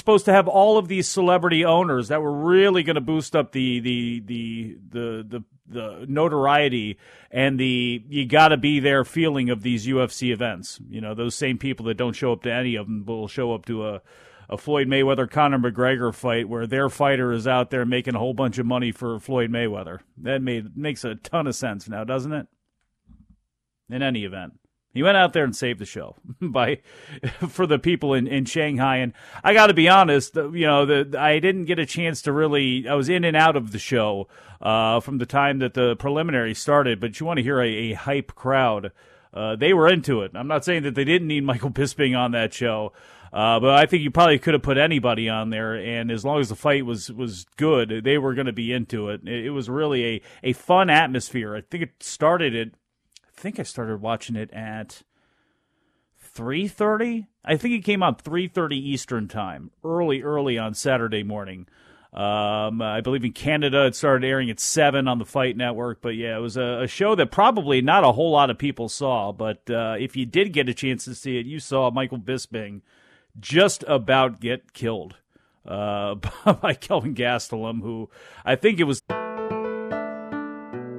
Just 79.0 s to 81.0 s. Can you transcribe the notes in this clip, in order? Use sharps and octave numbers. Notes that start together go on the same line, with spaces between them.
A3 B4
A4
A3
B4
D4 E5
D4
B2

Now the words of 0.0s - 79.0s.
supposed to have all of these celebrity owners that were really going to boost up the the the the the the notoriety and the you got to be there feeling of these UFC events. You know, those same people that don't show up to any of them will show up to a a Floyd Mayweather Conor McGregor fight where their fighter is out there making a whole bunch of money for Floyd Mayweather. That made makes a ton of sense now, doesn't it? In any event. He went out there and saved the show by for the people in, in Shanghai. And I got to be honest, you know, the, I didn't get a chance to really. I was in and out of the show uh, from the time that the preliminary started. But you want to hear a, a hype crowd? Uh, they were into it. I'm not saying that they didn't need Michael Bisping on that show, uh, but I think you probably could have put anybody on there, and as long as the fight was was good, they were going to be into it. it. It was really a a fun atmosphere. I think it started at. I think I started watching it at three thirty. I think it came on three thirty Eastern time, early, early on Saturday morning. Um, I believe in Canada it started airing at seven on the Fight Network. But yeah, it was a, a show that probably not a whole lot of people saw. But uh, if you did get a chance to see it, you saw Michael Bisping just about get killed uh, by Kelvin Gastelum, who I think it was